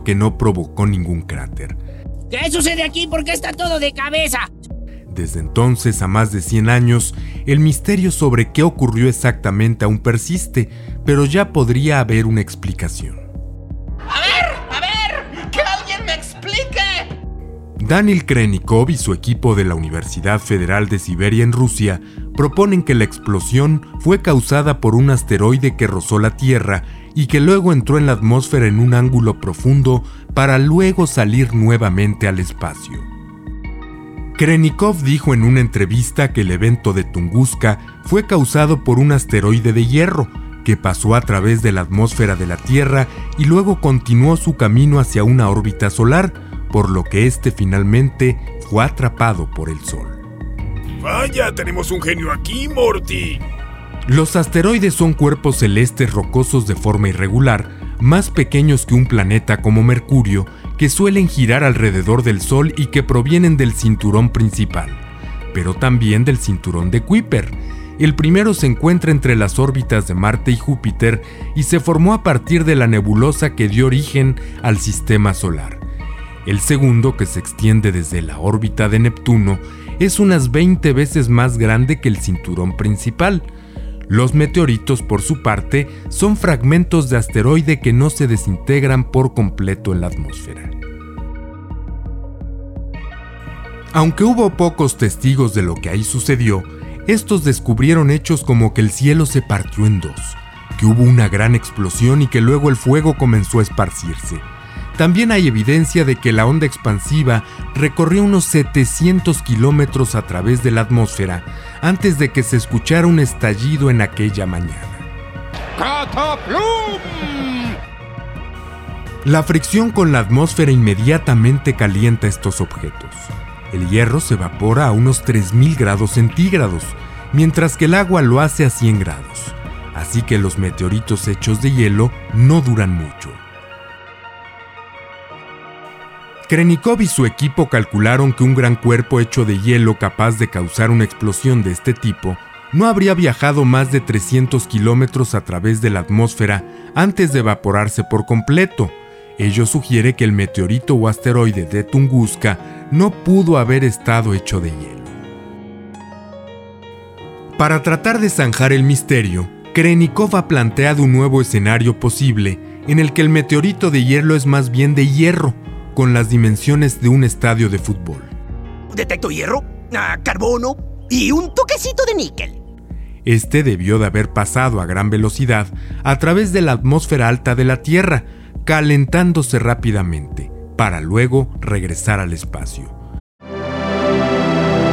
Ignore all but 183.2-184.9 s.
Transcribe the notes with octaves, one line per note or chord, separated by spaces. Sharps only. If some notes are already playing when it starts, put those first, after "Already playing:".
E2 C3 G3 D5
E5
E2 C3 E3 G3